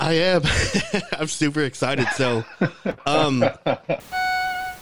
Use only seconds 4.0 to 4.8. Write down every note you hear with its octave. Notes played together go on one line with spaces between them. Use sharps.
F#5